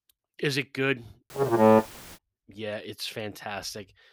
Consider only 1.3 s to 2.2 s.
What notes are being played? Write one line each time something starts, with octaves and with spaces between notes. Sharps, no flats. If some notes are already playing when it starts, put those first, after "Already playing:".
C#3
C3
A#2
A2